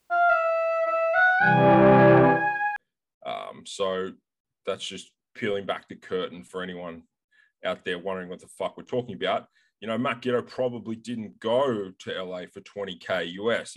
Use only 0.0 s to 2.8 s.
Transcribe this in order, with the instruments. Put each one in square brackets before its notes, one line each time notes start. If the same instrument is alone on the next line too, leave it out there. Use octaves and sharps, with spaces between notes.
[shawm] F5
E5
E5
F#5
[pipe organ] C3 E3 G3 [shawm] G#5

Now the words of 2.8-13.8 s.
Um, so that's just peeling back the curtain for anyone out there wondering what the fuck we're talking about. You know, Matt Giteau probably didn't go to LA for 20k US.